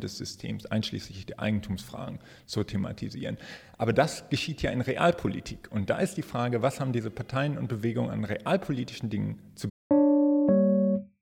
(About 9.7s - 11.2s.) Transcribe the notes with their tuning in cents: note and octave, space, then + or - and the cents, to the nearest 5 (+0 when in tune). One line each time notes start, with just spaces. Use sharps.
D4 -5 C#5 +0
G3 +0 A#3 +0 C#5 +0